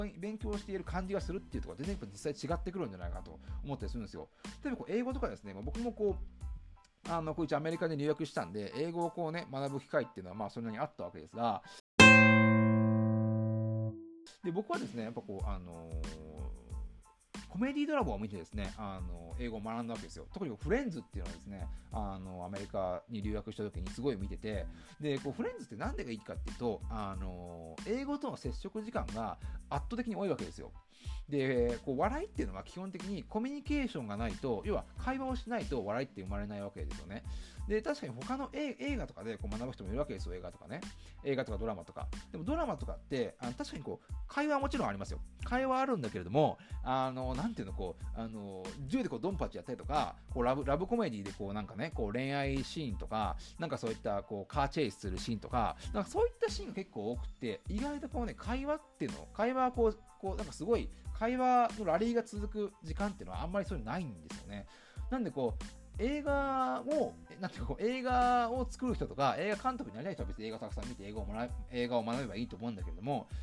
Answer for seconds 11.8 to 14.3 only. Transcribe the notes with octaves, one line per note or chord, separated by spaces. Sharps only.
A2 C5